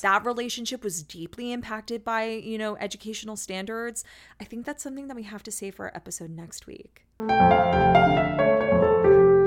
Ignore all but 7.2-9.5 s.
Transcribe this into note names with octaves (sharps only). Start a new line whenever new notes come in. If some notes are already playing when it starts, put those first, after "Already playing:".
Already playing: A3
G5
F2
F5
F1 G5
F5
D3
E5
A3 C#5
C#5
F2
A4
F1 G4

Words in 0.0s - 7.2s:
That relationship was deeply impacted by, you know, educational standards. I think that's something that we have to say for our episode next week.